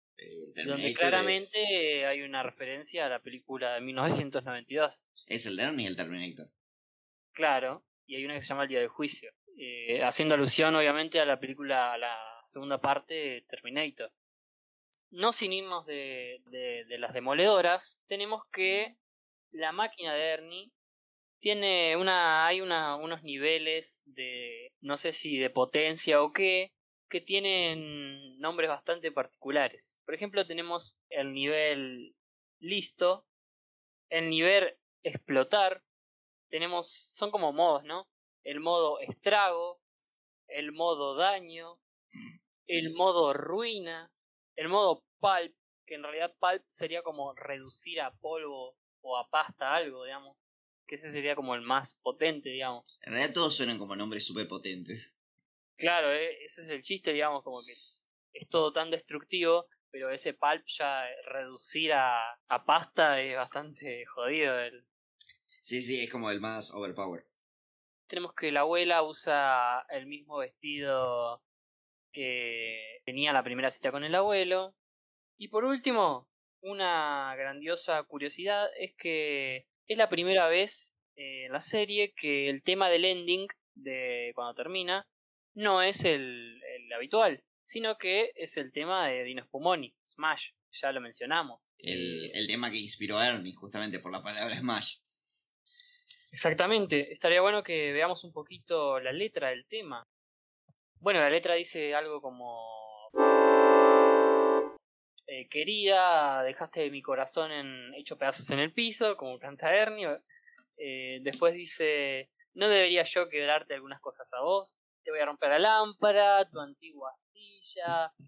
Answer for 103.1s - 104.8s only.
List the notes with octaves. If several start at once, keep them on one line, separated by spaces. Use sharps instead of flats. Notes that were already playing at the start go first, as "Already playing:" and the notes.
C#4 D4 E4 G4 A4 C5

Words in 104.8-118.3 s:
eh, querida, dejaste mi corazón en, hecho pedazos en el piso, como canta Ernie. Eh, después dice, no debería yo quebrarte algunas cosas a vos, te voy a romper la lámpara, tu antigua astilla,